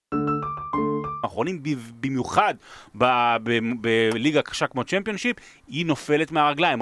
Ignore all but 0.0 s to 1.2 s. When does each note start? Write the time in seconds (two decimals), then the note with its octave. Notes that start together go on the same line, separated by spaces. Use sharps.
0.12 D3 A3 E6
0.27 E6
0.43 D6
0.57 D6
0.73 D3 A3 C6
1.04 D6